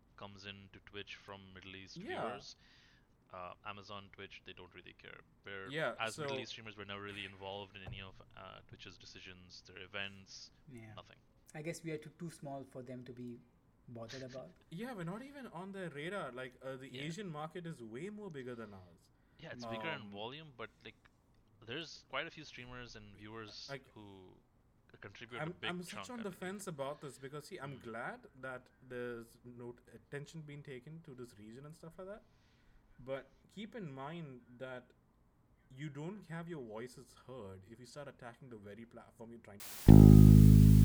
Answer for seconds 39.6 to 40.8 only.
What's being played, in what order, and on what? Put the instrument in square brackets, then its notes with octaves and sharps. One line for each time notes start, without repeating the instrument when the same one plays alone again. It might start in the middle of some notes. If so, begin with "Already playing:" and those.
[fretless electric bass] G#1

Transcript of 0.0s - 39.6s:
comes in to Twitch from Middle East Yeah. Viewers. Uh, Amazon, Twitch, they don't really care. We're, Yeah, as Middle East streamers, we're never really involved in any of uh, Twitch's decisions, their events, Yeah. nothing. I guess we are too, too small for them to be bothered about. Yeah, we're not even on their radar. Like uh, the Yeah. Asian market is way more bigger than ours. Yeah, it's bigger in Um, volume, but like, there's quite a few streamers and viewers Like, who contribute a I'm, big I'm chunk. such on the fence about this because see, I'm Mm. glad that there's no attention being taken to this region and stuff like that. But keep in mind that you don't have your voices heard if you start attacking the very platform you're trying